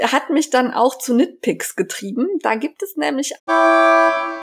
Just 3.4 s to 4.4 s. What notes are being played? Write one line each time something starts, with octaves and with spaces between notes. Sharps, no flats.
E4 C#5 G5 D6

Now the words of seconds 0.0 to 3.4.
hat mich dann auch zu Nitpicks getrieben. Da gibt es nämlich